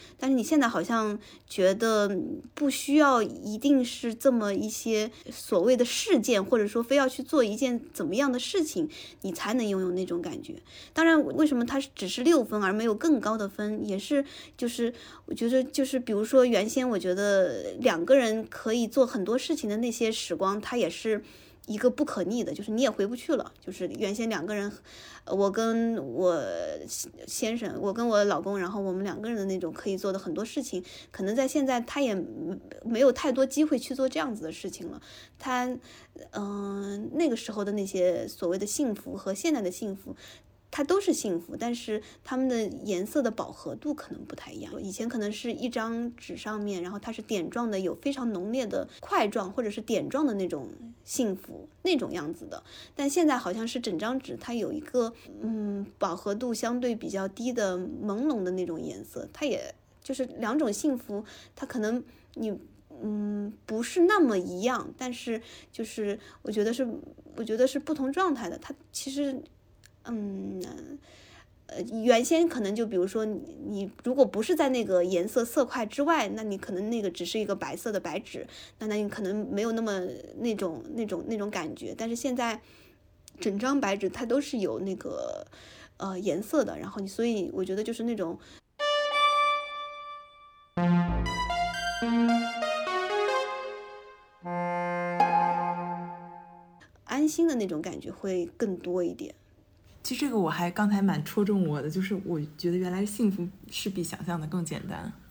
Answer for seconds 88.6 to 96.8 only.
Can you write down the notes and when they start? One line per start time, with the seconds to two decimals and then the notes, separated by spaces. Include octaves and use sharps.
88.80 D5
89.13 D6
90.77 F3
91.08 A1
91.26 B5
91.50 F5
91.74 G6
92.02 A#3
92.28 F5
92.62 D#5
92.87 F#4
93.10 G#4
93.28 C5
94.44 F3
95.20 G#5